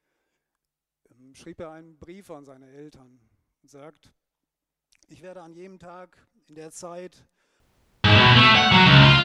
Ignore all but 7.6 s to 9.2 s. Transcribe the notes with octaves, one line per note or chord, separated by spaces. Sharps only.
G#2
B2
A3
F#5
F#3
C#2
F4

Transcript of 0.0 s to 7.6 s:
ähm, schrieb er einen Brief an seine Eltern und sagt, ich werde an jedem Tag in der Zeit